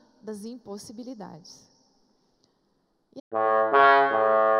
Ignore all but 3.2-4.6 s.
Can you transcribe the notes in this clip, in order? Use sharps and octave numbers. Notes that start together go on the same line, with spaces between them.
A2
C#3
A2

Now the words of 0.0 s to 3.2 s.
das impossibilidades. E